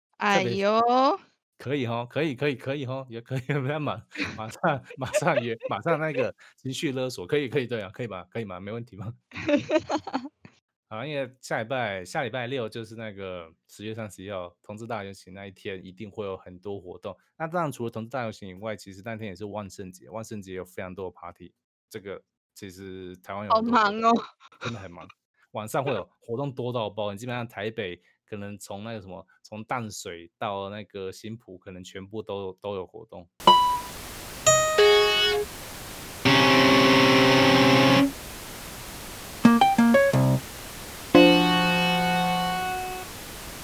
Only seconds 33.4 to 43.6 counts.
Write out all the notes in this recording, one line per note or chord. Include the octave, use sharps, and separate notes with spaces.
B5
D#5
F#4 G#4
C3 C#4
A#3
G5
A#3
C#5
C2
F3 D4 F4 F#4 C5